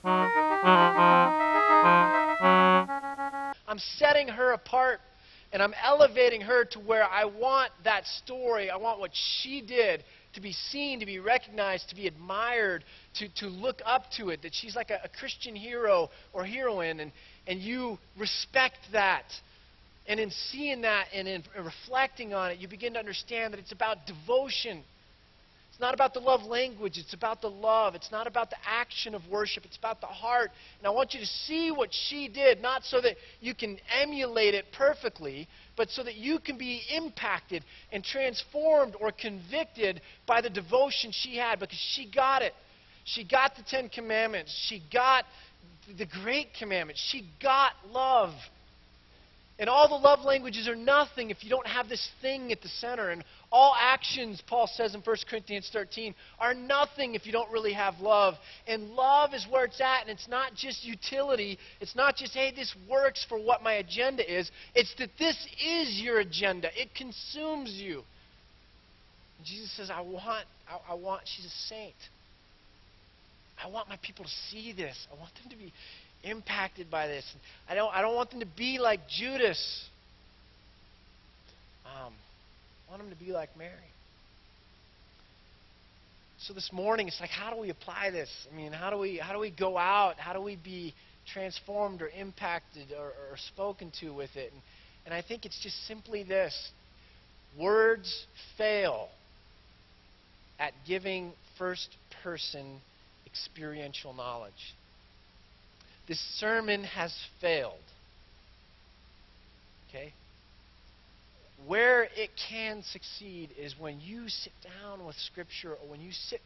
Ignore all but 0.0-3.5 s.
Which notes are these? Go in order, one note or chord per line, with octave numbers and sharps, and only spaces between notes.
F#3 D#4
A#4
D#4
G4
F#3 D#4
F3 G4
F3 D#4
C4
D#4
E5
G#4
D#4
F3 C5
D#4
E5
E5
F#3 C#4
C#4
C#4
C#4
C#4
C#4
C#4